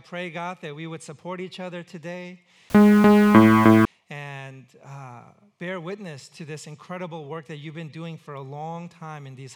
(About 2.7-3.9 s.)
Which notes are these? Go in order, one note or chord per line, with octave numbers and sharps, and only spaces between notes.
G#3
G#3
A2
A2